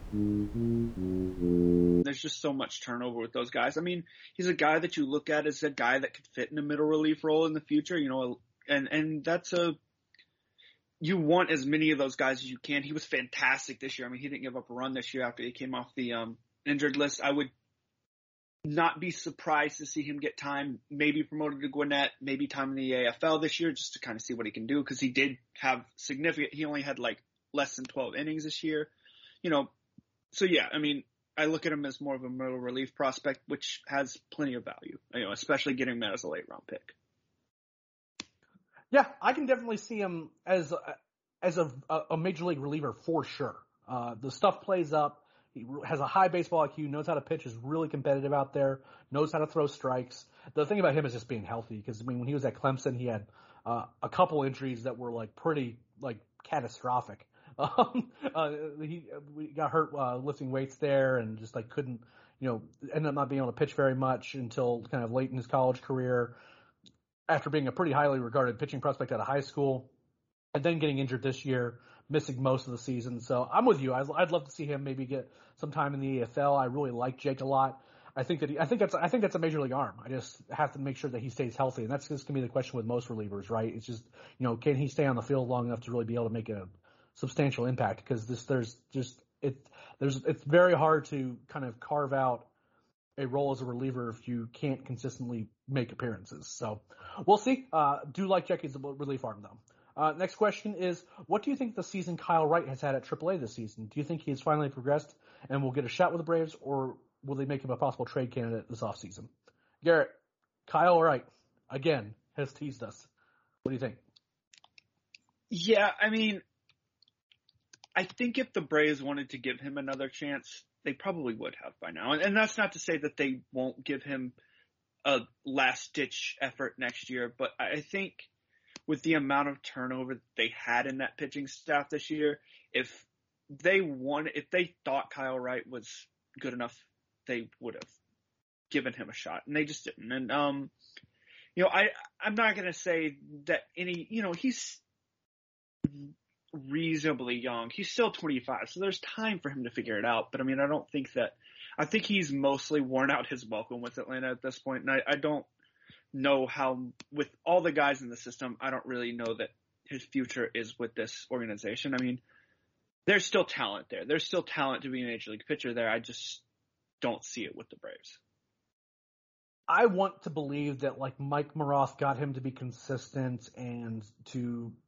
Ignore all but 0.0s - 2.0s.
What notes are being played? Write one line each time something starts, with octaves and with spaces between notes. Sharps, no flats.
G#2
A#2
F#2
F2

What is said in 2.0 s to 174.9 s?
There's just so much turnover with those guys. I mean, he's a guy that you look at as a guy that could fit in a middle relief role in the future, you know, and, and that's a, you want as many of those guys as you can. He was fantastic this year. I mean, he didn't give up a run this year after he came off the, um, injured list. I would not be surprised to see him get time, maybe promoted to Gwinnett, maybe time in the AFL this year just to kind of see what he can do because he did have significant, he only had like less than 12 innings this year. You know, so yeah, I mean, I look at him as more of a middle relief prospect, which has plenty of value, you know, especially getting him as a late round pick. Yeah, I can definitely see him as a, as a, a major league reliever for sure. Uh, the stuff plays up. He has a high baseball IQ, knows how to pitch, is really competitive out there, knows how to throw strikes. The thing about him is just being healthy because I mean, when he was at Clemson, he had uh, a couple injuries that were like pretty like catastrophic. Um, uh, he we got hurt uh, lifting weights there, and just like couldn't, you know, ended up not being able to pitch very much until kind of late in his college career. After being a pretty highly regarded pitching prospect out of high school, and then getting injured this year, missing most of the season. So I'm with you. I'd, love to see him maybe get some time in the AFL. I really like Jake a lot. I think that he, I think that's I think that's a major league arm. I just have to make sure that he stays healthy, and that's just gonna be the question with most relievers, right? It's just you know can he stay on the field long enough to really be able to make a substantial impact? Because this there's just it there's it's very hard to kind of carve out a role as a reliever if you can't consistently make appearances. So we'll see. Uh, do like Jackie's relief arm though. Uh, next question is, what do you think the season Kyle Wright has had at AAA this season? Do you think he has finally progressed and will get a shot with the Braves, or will they make him a possible trade candidate this offseason? Garrett, Kyle Wright, again, has teased us. What do you think? Yeah, I mean, I think if the Braves wanted to give him another chance, they probably would have by now. And, and that's not to say that they won't give him a last ditch effort next year, but I think with the amount of turnover they had in that pitching staff this year, if they won, if they thought Kyle Wright was good enough, they would have given him a shot, and they just didn't. And um, you know, I I'm not gonna say that any, you know, he's reasonably young. He's still 25, so there's time for him to figure it out. But I mean, I don't think that. I think he's mostly worn out his welcome with Atlanta at this point, and I, I don't know how, with all the guys in the system, I don't really know that his future is with this organization. I mean, there's still talent there. There's still talent to be a major league pitcher there. I just don't see it with the Braves. I want to believe that like Mike Maroth got him to be consistent and to